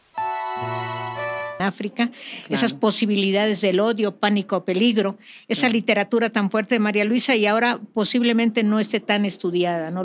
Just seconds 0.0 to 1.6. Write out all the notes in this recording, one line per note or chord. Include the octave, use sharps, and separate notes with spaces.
F#4 E5 A5 B5
A#2
D5